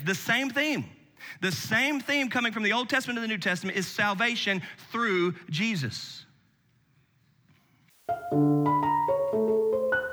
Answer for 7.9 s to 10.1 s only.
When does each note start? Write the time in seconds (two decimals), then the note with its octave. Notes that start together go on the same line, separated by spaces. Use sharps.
8.09 F5
8.32 D3
8.66 B5
8.83 A#5
9.08 C#5
9.33 A3
9.48 A4
9.73 C5
9.92 F#6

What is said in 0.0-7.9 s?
The same theme. The same theme coming from the Old Testament to the New Testament is salvation through Jesus.